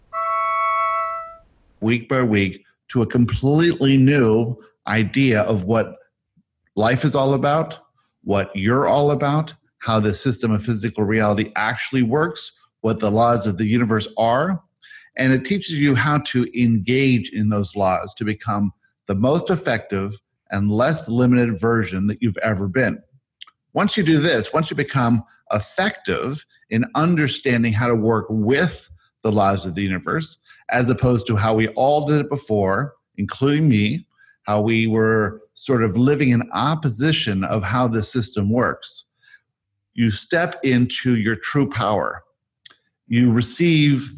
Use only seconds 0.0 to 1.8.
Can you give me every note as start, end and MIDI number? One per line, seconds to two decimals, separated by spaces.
0.14 1.38 76
0.14 1.17 85